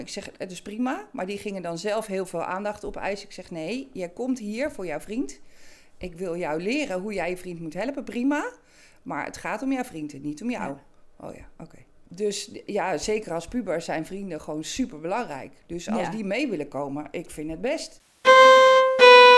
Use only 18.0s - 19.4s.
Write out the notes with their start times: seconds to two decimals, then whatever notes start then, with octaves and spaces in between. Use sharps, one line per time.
18.25 C5
18.99 B4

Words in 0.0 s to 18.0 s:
Ik zeg, het is prima. Maar die gingen dan zelf heel veel aandacht op eisen. Ik zeg, nee, jij komt hier voor jouw vriend. Ik wil jou leren hoe jij je vriend moet helpen. Prima. Maar het gaat om jouw vriend en niet om jou. Oh ja, oké. Dus ja, zeker als puber zijn vrienden gewoon super belangrijk. Dus als Ja. die mee willen komen, ik vind het best.